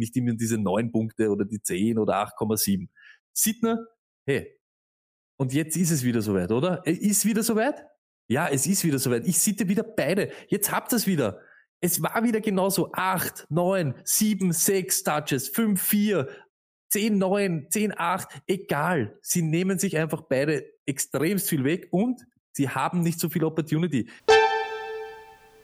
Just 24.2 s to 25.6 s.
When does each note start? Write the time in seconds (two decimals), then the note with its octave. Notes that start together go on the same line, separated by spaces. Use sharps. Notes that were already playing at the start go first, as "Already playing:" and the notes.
24.29 A4 G5 A5